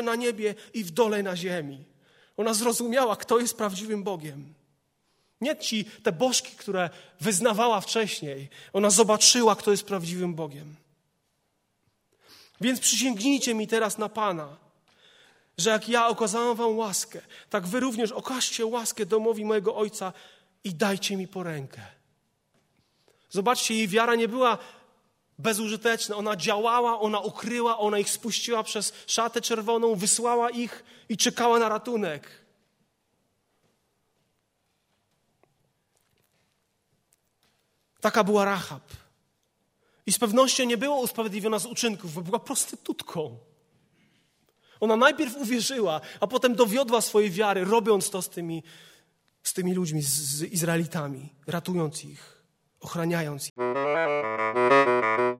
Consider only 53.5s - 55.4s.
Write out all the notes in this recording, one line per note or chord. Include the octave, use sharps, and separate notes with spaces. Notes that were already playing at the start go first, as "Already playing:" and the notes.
B2
C#3
D3
E3
D3
A2
A2
B2
C#3
B2
A2
B2